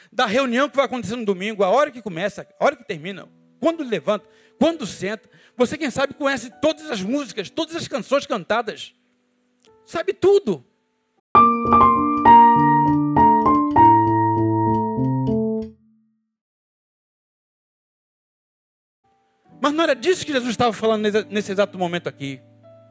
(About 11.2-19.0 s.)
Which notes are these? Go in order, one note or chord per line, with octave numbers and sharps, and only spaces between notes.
A#3 D6
A#3
D6
C6
D4
A#3 A#5
D3
D4
A3 A#5
D4 C6
A2 A#5
A2
A2
A3
C3
A3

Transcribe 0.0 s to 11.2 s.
da reunião que vai acontecer no domingo, a hora que começa, a hora que termina, quando levanta, quando senta. Você, quem sabe, conhece todas as músicas, todas as canções cantadas. Sabe tudo.